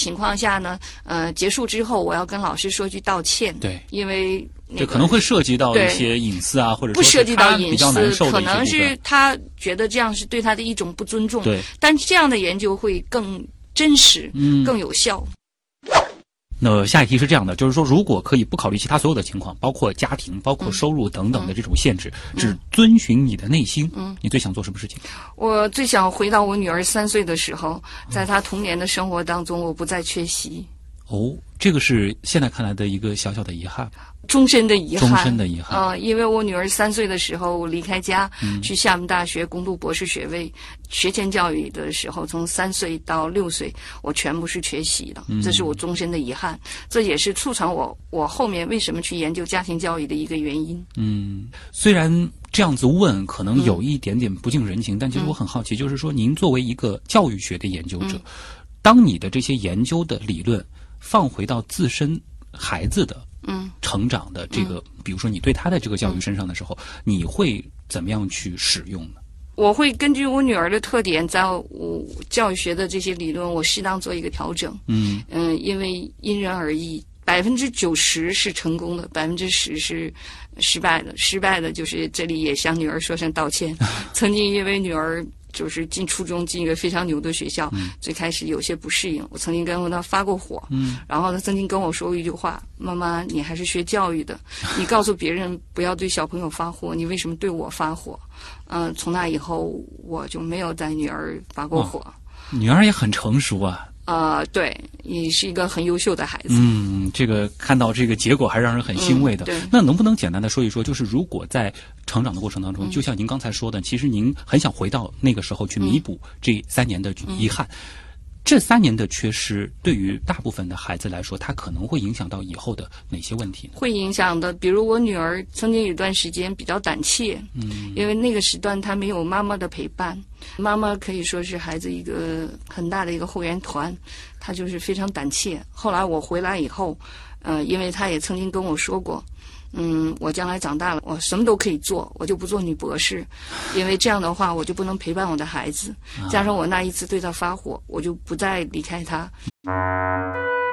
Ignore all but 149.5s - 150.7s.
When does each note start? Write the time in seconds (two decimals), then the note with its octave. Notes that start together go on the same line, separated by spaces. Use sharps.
149.66 F#2
150.34 B4